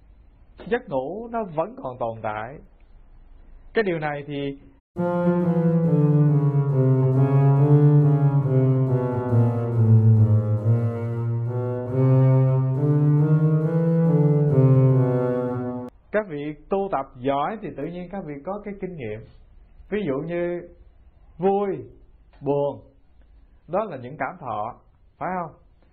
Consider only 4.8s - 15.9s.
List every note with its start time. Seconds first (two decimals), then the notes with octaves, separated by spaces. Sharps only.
4.98 F3
5.41 E3
5.85 D3
6.28 C#3
6.71 C3
7.14 C#3
7.58 D3
8.02 C#3
8.44 C3
8.87 B2
9.30 A#2
9.74 A2
10.17 G#2
10.61 A#2
11.47 B2
11.90 C3
12.77 D3
13.19 D#3
13.63 E3
14.06 D3
14.49 C3
14.92 B2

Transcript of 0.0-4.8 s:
giấc ngủ nó vẫn còn tồn tại cái điều này thì